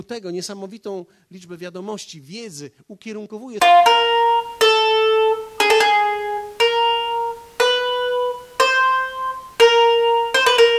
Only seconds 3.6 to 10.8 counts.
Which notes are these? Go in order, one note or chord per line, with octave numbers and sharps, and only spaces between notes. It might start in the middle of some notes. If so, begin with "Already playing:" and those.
F4
A#4
A4
G#4
A4
G#4
A#4
B4
C5
A#4
C5
B4
A#4